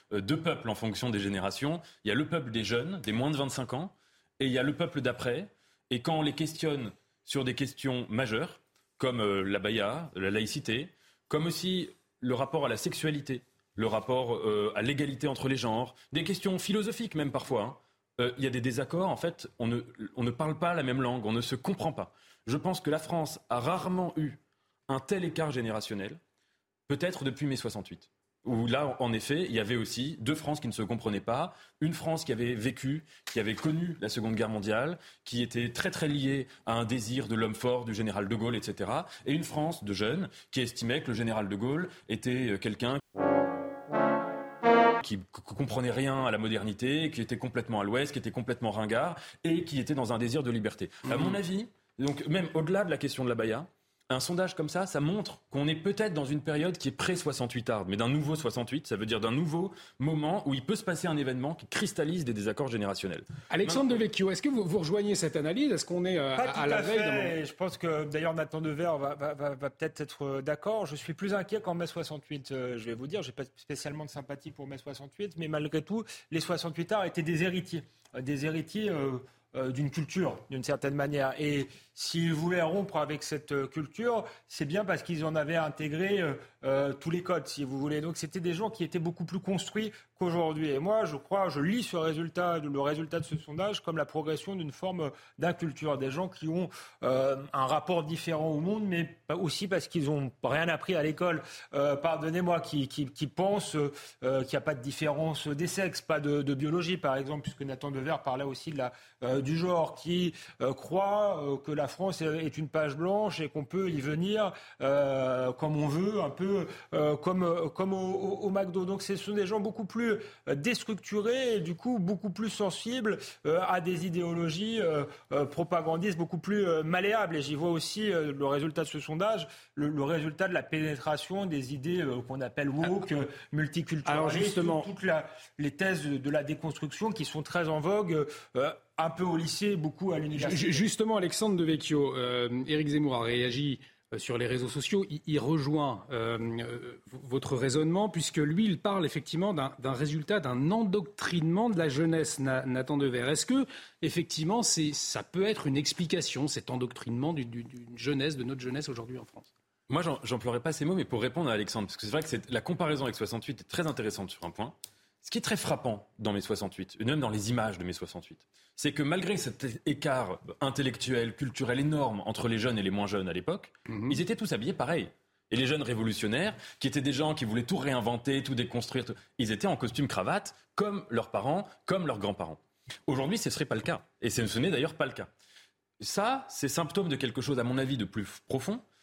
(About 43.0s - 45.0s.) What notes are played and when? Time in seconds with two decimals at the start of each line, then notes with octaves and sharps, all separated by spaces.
43.15 G2 D3 F3 C#4
43.89 D3 F3 A3 C#4
44.63 F2 E3 A#3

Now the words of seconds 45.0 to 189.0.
qui comprenait rien à la modernité, qui était complètement à l'ouest, qui était complètement ringard et qui était dans un désir de liberté. À mon avis, donc même au-delà de la question de la Baïa, un sondage comme ça, ça montre qu'on est peut-être dans une période qui est pré-68 arde, mais d'un nouveau 68, ça veut dire d'un nouveau moment où il peut se passer un événement qui cristallise des désaccords générationnels. Alexandre Devecchio, est-ce que vous, vous, rejoignez cette analyse? Est-ce qu'on est, euh, à, la veille Je pense que d'ailleurs Nathan Dever va, va, va, va peut-être être, euh, d'accord. Je suis plus inquiet qu'en mai 68. Euh, je vais vous dire, j'ai pas spécialement de sympathie pour mai 68, mais malgré tout, les 68 arts étaient des héritiers, des héritiers. Euh, d'une culture, d'une certaine manière. Et s'ils voulaient rompre avec cette euh, culture, c'est bien parce qu'ils en avaient intégré euh, tous les codes, si vous voulez. Donc c'était des gens qui étaient beaucoup plus construits qu'aujourd'hui. Et moi, je crois, je lis ce résultat, le résultat de ce sondage comme la progression d'une forme d'inculture. Des gens qui ont un rapport différent au monde, mais aussi parce qu'ils n'ont rien appris à l'école. Pardonnez-moi, qui, qui, pensent qu'il n'y a pas de différence des sexes, pas de, biologie, par exemple, puisque Nathan Dever parlait aussi de la du genre qui euh, euh, que la France est une page blanche et qu'on peut y venir euh, comme on veut, un peu comme, comme au, au, McDo. Donc ce sont des gens beaucoup plus déstructurés et du coup beaucoup plus sensibles à des idéologies propagandistes beaucoup plus malléables. Et j'y vois aussi le résultat de ce sondage, le, résultat de la pénétration des idées qu'on appelle woke, multiculturelles, Alors justement, toutes les thèses de la déconstruction qui sont très en vogue un peu au lycée, beaucoup à l'université. Justement, Alexandre Devecchio, euh, Éric Zemmour a réagi euh, sur les réseaux sociaux. Il, rejoint euh, votre raisonnement, puisque lui, il parle effectivement d'un résultat, d'un endoctrinement de la jeunesse, Nathan Devers. Est-ce que, effectivement, ça peut être une explication, cet endoctrinement d'une jeunesse, de notre jeunesse aujourd'hui en France? Moi, j'emploierais pas ces mots, mais pour répondre à Alexandre, parce que c'est vrai que la comparaison avec 68 est très intéressante sur un point. Ce qui est très frappant dans mai 68, et même dans les images de mai 68, c'est que malgré cet écart intellectuel, culturel énorme entre les jeunes et les moins jeunes à l'époque, mhm. ils étaient tous habillés pareil. Et les jeunes révolutionnaires, qui étaient des gens qui voulaient tout réinventer, tout déconstruire, ils étaient en costume cravate, comme leurs parents, comme leurs grands-parents. Aujourd'hui, ce ne serait pas le cas. Et ce n'est d'ailleurs pas le cas. ça, c'est symptôme de quelque chose, à mon avis, de plus profond.